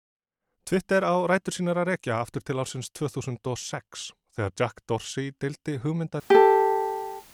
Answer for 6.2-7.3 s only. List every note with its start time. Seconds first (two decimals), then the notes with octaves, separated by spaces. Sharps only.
6.30 G4 A4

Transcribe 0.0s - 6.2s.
Twitter á rætur sínar að rekja aftur til ársins 2006 þegar Jack Dorsey dildi hugmynda